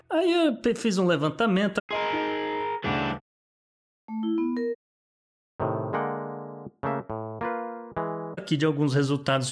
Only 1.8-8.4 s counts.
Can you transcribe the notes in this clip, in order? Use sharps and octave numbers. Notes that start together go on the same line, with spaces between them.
G#4 A#4 D#5 C6
D#4
D2 C#3 E3 G3 D4
A3
E4
B3
A#4
A2 C3 D#3
D3 G#3 A#3 F#5 G5
C#3 A3 A#3 E5
A2
A#3 F4 B4
E3 G#3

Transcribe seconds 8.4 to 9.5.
aqui de alguns resultados